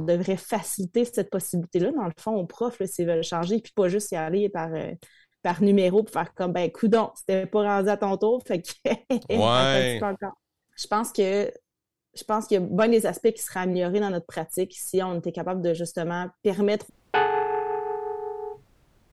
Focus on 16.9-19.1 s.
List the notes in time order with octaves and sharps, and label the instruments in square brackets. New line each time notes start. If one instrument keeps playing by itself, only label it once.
[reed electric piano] G#4 A4 F#5 G#5 A5